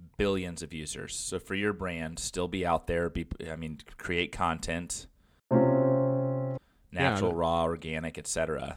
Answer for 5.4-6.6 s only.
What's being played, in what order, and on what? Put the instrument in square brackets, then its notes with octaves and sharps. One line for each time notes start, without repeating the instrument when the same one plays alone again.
[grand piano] C3 C4 C#4 F4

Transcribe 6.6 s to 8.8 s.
natural, no- raw, organic, etc.